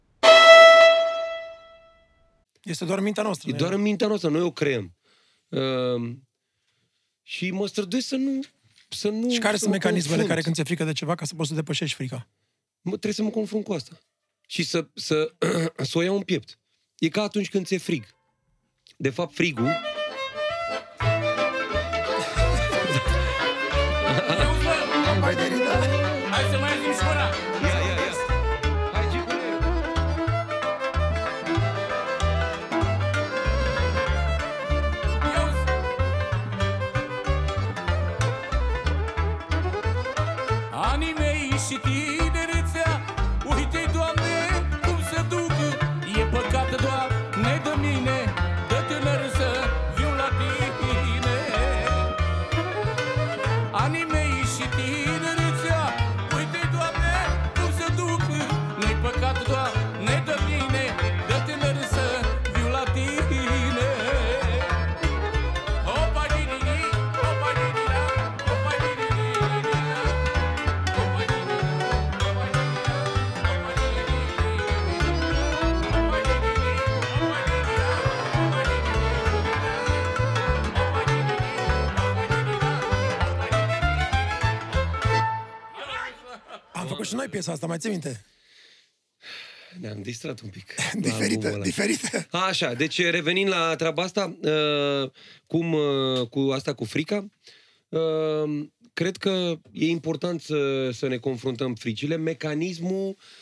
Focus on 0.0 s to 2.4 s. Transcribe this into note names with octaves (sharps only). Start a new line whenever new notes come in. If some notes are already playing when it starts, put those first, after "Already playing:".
E5